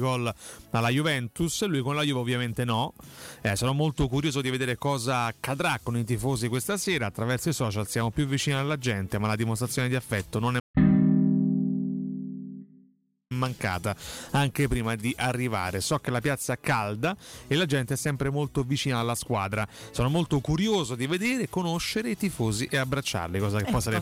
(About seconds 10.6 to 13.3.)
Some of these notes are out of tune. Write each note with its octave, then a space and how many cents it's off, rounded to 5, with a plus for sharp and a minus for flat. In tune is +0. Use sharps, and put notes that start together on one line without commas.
D#3 +0 G3 +0 C4 -30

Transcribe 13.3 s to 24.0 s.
mancata anche prima di arrivare. So che la piazza è calda e la gente è sempre molto vicina alla squadra. Sono molto curioso di vedere, conoscere i tifosi e abbracciarli, cosa che poi Eh, sarebbe